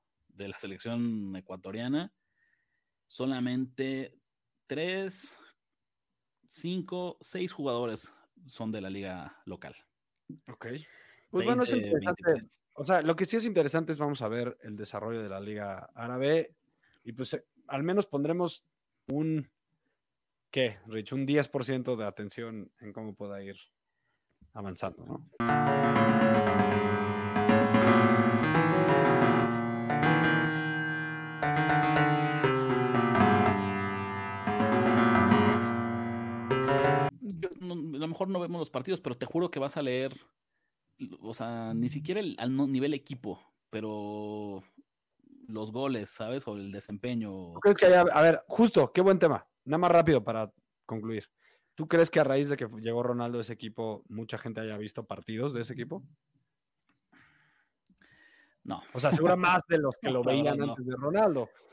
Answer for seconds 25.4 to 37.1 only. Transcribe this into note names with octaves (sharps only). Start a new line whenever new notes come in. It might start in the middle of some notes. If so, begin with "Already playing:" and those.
Already playing: A#2
D3
C#3
A#2
A2
A2
A2
G#2
G2
G#2
G#2
G#2
A2
A2
A2
B2
A#2
D#3
E3
F#3
C#3
B2
A#2
D3
D#3
E3
D#3
D3
D#3
D3
D#3
D3
C3
B2
A#2
G2
G#2
G2
G#2
A2
B2
A#2
A#2
G2
G#2
A#2
C3
C#3
C#3
D3